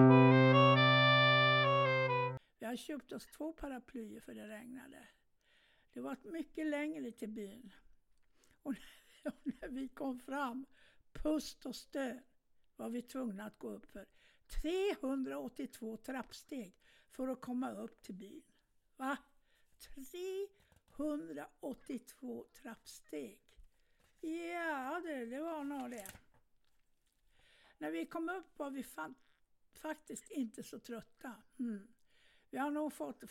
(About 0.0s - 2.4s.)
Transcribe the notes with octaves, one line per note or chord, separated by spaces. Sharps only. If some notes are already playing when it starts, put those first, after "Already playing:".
Already playing: C3
B4
C5
C#5
D5
C#5
C5
B4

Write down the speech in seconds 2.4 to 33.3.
Vi hade köpt oss två paraplyer för det regnade. Det var mycket längre till byn. Och när vi kom fram, pust och stön, var vi tvungna att gå upp för 382 trappsteg för att komma upp till byn. Va? 382 trappsteg. Ja, det, det var nog det. När vi kom upp var vi fan, faktiskt inte så trötta. Mm. Vi har nog fått